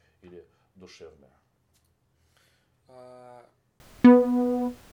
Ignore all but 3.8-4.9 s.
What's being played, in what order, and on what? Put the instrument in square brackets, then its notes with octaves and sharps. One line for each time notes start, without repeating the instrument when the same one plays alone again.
[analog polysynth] B3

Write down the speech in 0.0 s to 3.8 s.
или душевная. А,